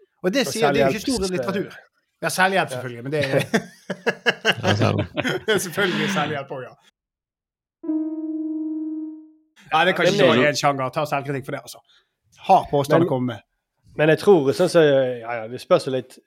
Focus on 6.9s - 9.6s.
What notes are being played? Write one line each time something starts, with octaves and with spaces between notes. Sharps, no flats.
D#4 E4